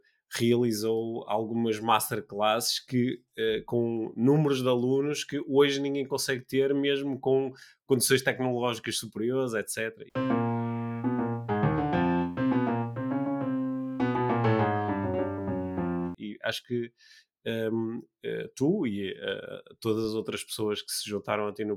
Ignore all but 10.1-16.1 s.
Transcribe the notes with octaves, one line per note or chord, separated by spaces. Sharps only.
C3 C4
A#2 A#3
B2 B3
A#2 A#3
G#2 G#3
D#2 D#3
D3
F2 F3
C3 C4
B2 B3
A#2 A#3
C3 C4
C#3 C#4
C#3 C#4
C3 C4
B2 B3
B2 B3
A#2 A#3
A2 A3
G#2 G#3
G2 G3
F#2 F#3
F#3
G2 G3
G3
F#2 F#3
F2 F3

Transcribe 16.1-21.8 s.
E acho que um, eh, tu e uh, todas as outras pessoas que se juntaram a ti no